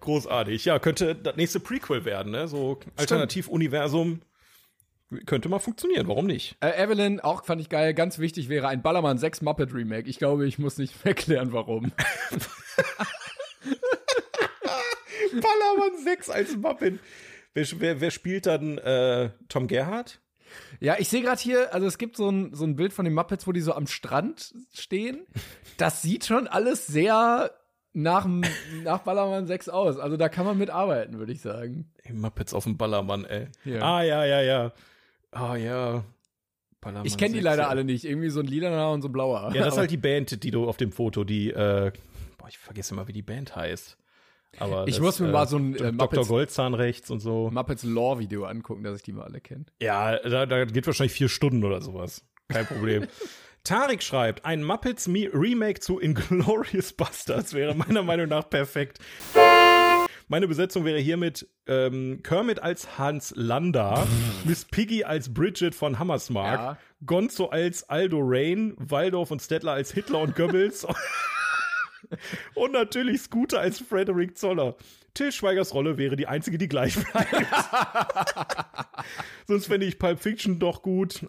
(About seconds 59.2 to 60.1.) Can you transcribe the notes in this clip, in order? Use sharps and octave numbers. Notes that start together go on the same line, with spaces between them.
F4 A4 C#5 F5